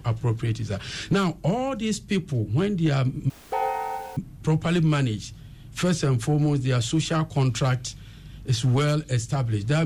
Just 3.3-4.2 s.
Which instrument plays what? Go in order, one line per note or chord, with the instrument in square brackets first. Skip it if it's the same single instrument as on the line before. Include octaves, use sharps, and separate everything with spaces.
[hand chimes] A4 C5 F#5 G5 A5 A#5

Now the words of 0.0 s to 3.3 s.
appropriate is that. Now, all these people, when they are